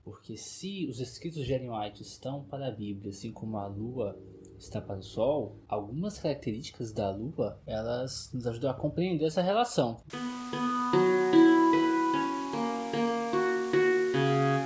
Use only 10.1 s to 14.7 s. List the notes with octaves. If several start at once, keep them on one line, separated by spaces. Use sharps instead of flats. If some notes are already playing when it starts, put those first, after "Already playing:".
B3
B3
F#3
E4
B4
C#4
A#3
A#3
F#4
F#4
C#3